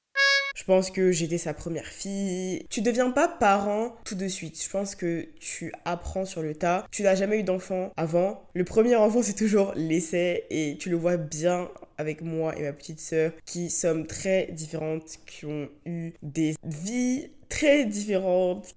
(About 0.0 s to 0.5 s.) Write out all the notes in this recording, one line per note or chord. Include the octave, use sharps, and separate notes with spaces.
C#5